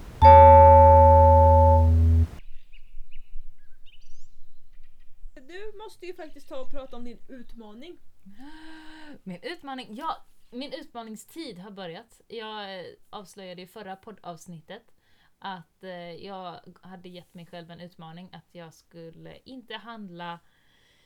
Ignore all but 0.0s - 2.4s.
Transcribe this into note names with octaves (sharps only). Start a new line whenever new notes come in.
E2 C#5 A5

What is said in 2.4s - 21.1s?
Du måste ju faktiskt ta och prata om din utmaning. Min utmaning, ja, min utmaningstid har börjat. Jag eh, avslöjade i förra poddavsnittet att eh, jag hade gett mig själv en utmaning att jag skulle inte handla